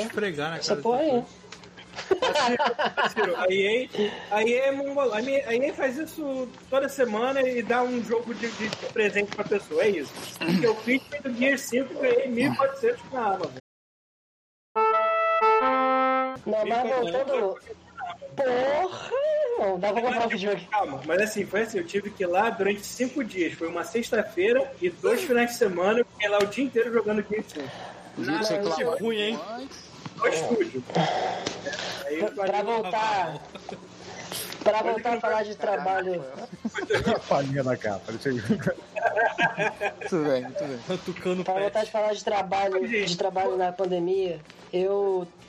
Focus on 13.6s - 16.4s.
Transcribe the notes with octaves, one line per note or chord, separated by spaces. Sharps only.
A4
E5
A4
C4